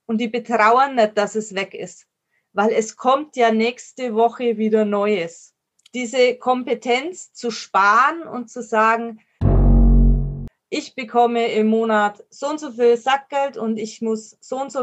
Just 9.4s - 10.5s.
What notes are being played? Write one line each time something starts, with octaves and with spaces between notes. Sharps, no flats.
F#1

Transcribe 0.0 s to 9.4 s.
Und die betrauern nicht, dass es weg ist, weil es kommt ja nächste Woche wieder Neues. Diese Kompetenz zu sparen und zu sagen,